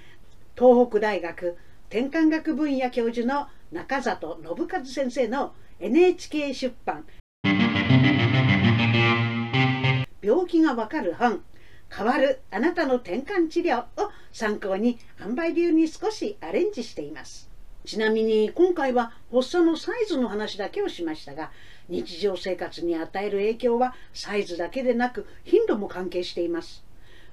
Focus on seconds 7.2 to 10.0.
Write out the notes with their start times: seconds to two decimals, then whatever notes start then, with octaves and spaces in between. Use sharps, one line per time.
7.45 G2
7.59 A#2
7.75 G2
7.89 C3
8.04 G2
8.19 A#2
8.34 C3
8.49 G2
8.64 A#2
8.79 A#2
8.94 A#2
9.54 C3
9.84 C3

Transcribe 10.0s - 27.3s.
病気がわかる本変わるあなたの転換治療を参考に販売流に少しアレンジしています。ちなみに今回は発作のサイズの話だけをしましたが日常生活に与える影響はサイズだけでなく頻度も関係しています。